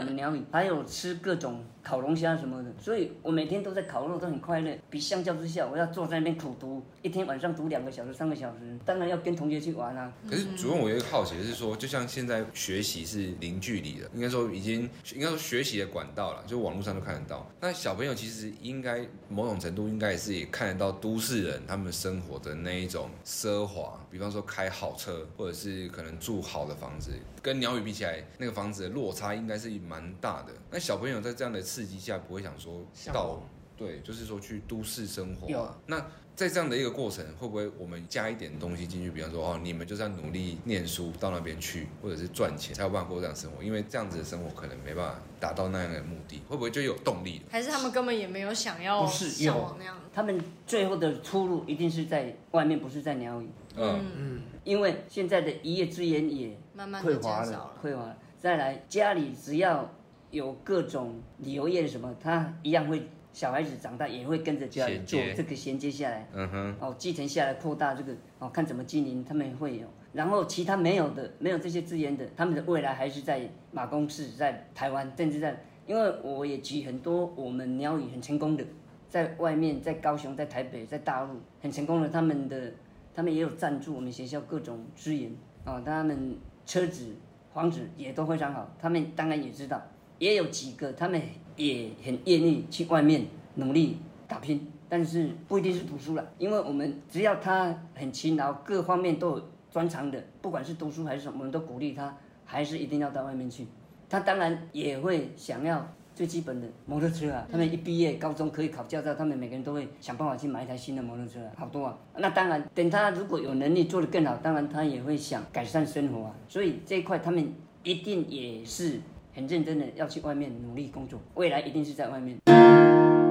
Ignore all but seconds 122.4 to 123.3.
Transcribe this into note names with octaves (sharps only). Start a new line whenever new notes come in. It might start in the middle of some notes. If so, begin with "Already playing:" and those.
D#3 A#3 F4